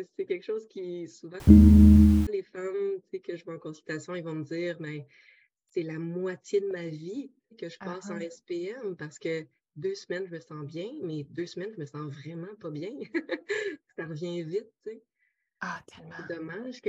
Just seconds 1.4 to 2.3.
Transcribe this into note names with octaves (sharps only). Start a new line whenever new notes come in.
D#2 G#3 D#4